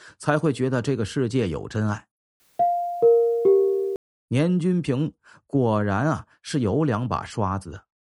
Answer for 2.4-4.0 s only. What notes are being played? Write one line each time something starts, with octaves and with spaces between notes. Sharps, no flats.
F5
A#4
G4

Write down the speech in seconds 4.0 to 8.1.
年君平果然啊是有两把刷子的，